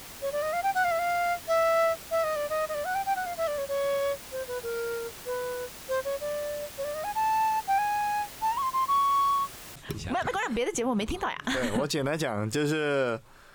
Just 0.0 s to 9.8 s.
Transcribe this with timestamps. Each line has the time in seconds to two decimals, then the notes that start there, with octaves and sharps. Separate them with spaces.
0.22 C#5
0.32 D5
0.42 D#5
0.53 F5
0.63 G5
0.75 F#5
0.84 F5
0.91 E5
0.99 F5
1.48 E5
2.11 E5
2.24 D#5
2.36 D5
2.49 D#5
2.69 D#5
2.74 D5
2.85 F#5
2.95 G5
3.06 G5
3.16 F#5
3.26 F5
3.37 E5
3.47 D5
3.58 C#5
3.68 C#5
4.32 C5
4.47 B4
4.63 A#4
5.26 B4
5.89 C5
6.05 C#5
6.21 D5
6.78 C#5
6.84 D5
6.94 D#5
7.04 G#5
7.15 A5
7.67 G5
7.78 G#5
8.42 A5
8.51 A#5
8.58 C#6
8.62 C6
8.73 C6
8.88 C#6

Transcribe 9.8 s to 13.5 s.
没没关系，别的节目我没听到呀。对 我简单讲，就是，